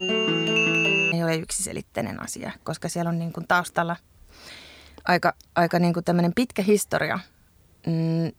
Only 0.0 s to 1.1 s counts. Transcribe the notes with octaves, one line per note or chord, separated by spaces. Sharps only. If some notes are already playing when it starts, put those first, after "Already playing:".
Already playing: F#3 F7
A3
E3
A3 F7
E7
E3
E7
G3 F7